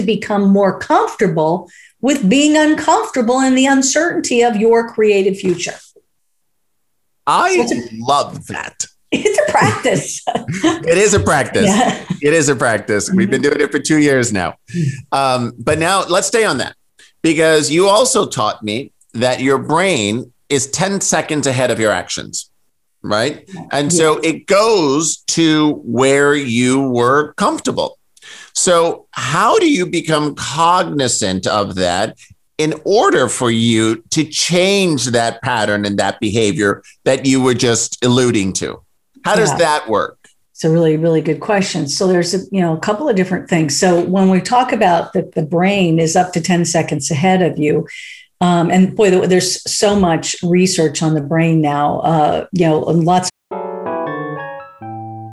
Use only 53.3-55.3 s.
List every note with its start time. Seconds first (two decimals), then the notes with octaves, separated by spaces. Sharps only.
53.51 F#3 G3 G#4 A4 F5
53.86 B3 E4 F#4 G4 B4 G#5
54.06 D3 D#3 C5 C#6 A6
54.36 C#5 G#5 A#5 G#6
54.60 E6
54.81 A2 G5